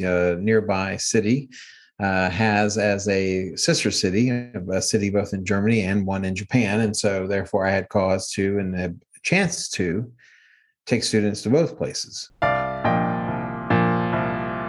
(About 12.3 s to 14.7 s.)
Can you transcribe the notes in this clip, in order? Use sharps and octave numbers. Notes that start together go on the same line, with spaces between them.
C2 D5 F5
A#2 F3 D#5 G5
C2
A#2 F3
C2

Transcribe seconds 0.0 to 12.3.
Uh, nearby city uh, has as a sister city, a city both in Germany and one in Japan, and so therefore I had cause to and chance to take students to both places.